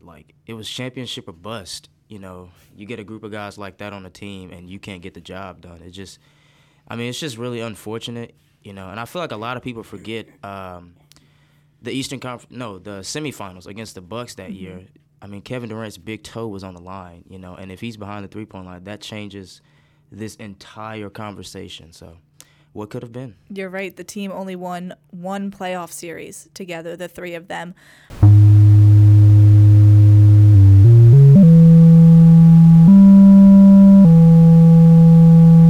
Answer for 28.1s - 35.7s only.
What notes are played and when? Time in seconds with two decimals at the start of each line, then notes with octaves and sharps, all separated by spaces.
28.23 G#2
30.55 G2
30.85 A#2
31.13 C#3
31.36 G3
31.43 E3
32.88 G3
34.05 E3